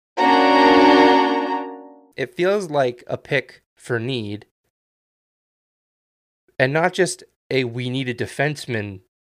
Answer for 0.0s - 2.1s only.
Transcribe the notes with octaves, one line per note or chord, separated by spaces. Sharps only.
A#3 C#4 D4 F#4 A#5